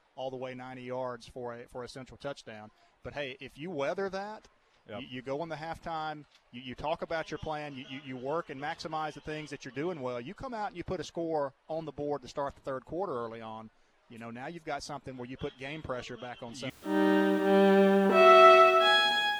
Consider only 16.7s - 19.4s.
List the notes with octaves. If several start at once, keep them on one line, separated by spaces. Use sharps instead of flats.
G3 D#4
G3
F#4 E5
G#5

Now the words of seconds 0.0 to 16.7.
all the way 90 yards for a for a central touchdown. But hey, if you weather that. Yep. You, you go in the halftime. You, you talk about your plan. You, you, you work and maximize the things that you're doing well. You come out and you put a score on the board to start the third quarter early on. You know, now you've got something where you put game pressure back on Central.